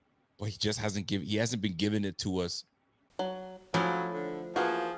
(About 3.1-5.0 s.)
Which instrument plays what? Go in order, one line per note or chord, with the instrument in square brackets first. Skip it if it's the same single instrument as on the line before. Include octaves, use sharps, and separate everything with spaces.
[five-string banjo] F#3
[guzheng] F3 A3 E4 [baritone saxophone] F#3 [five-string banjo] C#4
[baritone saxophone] D3
[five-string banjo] E3 A#3 F#4 [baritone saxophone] F3 [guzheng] G#4